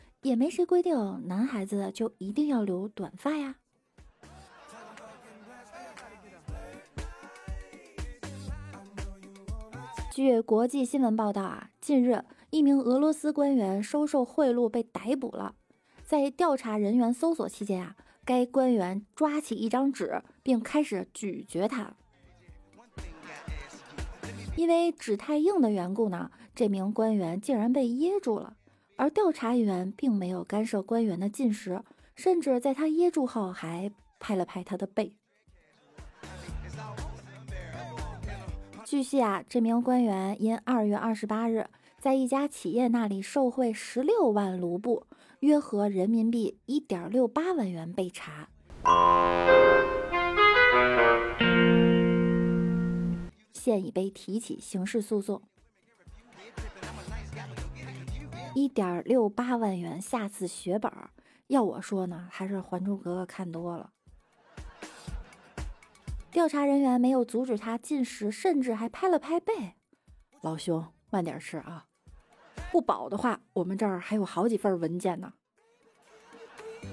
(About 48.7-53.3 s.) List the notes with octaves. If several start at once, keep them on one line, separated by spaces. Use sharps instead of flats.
F2 B5 C6 D6
D#2 C#3 C5
F4
G#4
B4
B2
A#2
F3 A#3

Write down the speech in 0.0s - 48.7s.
也没谁规定男孩子就一定要留短发呀。据国际新闻报道啊，近日一名俄罗斯官员收受贿赂被逮捕了。在调查人员搜索期间啊，该官员抓起一张纸并开始咀嚼它。因为纸太硬的缘故呢，这名官员竟然被噎住了。而调查员并没有干涉官员的进食，甚至在他噎住后还拍了拍他的背。据悉啊，这名官员因二月二十八日在一家企业那里受贿十六万卢布，约合人民币一点六八万元被查，